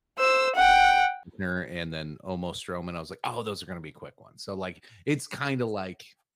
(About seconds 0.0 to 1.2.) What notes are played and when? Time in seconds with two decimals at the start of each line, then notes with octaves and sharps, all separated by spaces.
0.18 C5 E6
0.56 F#5 G5